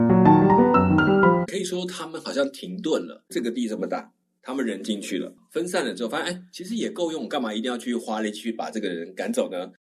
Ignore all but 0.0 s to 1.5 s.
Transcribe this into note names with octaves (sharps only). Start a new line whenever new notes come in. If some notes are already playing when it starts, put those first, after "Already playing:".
Already playing: A#2
F#3
D#3 A5
G3
A#5
B3
F#2 E6
D#3
F6
G3
F3 B5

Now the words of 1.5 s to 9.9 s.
可以说他们好像停顿了。这个地这么大，他们人进去了，分散了之后，发现哎，其实也够用，干嘛一定要去花力气去把这个人赶走呢？